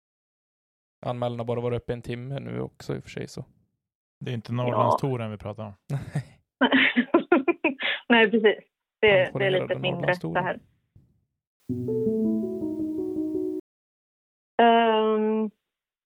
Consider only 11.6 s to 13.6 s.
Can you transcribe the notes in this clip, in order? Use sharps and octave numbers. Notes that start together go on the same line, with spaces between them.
B2
A4
A3
E4
F#4
D#4
D#4
F#4
D#4
F#4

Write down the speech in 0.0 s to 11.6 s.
Anmälan har bara varit uppe en timme nu också i och för sig så. Det är inte Norrlandstouren vi pratar om. Nej, precis. Det, det är lite mindre det här.